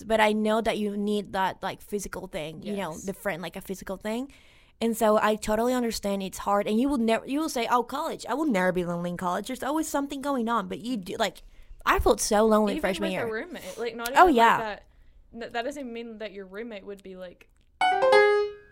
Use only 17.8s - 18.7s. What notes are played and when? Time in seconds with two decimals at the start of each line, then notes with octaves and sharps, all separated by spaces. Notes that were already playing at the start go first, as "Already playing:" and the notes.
17.81 F#5
17.91 G4
18.02 C5
18.12 G#4